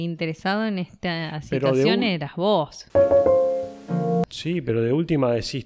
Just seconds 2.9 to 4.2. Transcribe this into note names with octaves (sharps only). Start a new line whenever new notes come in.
G#3 C#4 F4 A4 C#5
C#5
C5
D3 F3 A#3 C#4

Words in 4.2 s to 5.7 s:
Sí, pero de última decís,